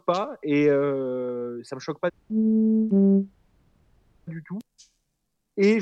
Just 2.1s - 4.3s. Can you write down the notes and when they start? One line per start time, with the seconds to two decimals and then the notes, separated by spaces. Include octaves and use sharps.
2.31 A3
2.91 G3